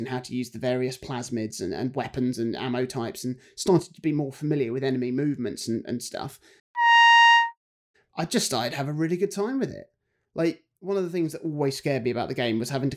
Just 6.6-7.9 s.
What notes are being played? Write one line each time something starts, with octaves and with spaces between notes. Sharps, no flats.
A#5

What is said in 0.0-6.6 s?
and how to use the various plasmids and, and weapons and ammo types and started to be more familiar with enemy movements and, and stuff,